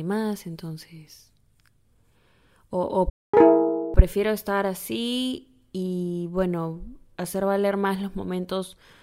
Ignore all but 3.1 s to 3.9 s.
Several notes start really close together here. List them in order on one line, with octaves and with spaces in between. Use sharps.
G#4 A#4 E4